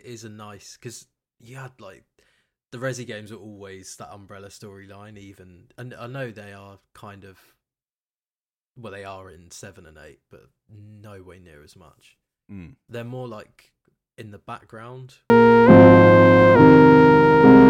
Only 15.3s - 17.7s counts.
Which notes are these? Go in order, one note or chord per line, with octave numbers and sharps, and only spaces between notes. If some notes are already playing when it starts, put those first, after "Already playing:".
Already playing: A#2 A#3 G#4 A#4
G#1 G#2 F3 C4 D#4 C5
F2 C3 D#3 A#4
C2 C3 G#3